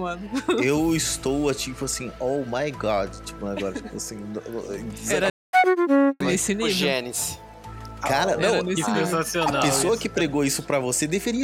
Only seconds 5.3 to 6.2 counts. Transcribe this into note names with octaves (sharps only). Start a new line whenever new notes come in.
F#5
F#4
F4
C#4